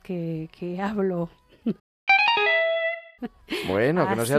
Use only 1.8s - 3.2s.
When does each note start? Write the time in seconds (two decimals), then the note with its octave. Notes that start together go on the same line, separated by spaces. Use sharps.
2.09 G5
2.19 G#5
2.28 A#5
2.37 G#4
2.46 E5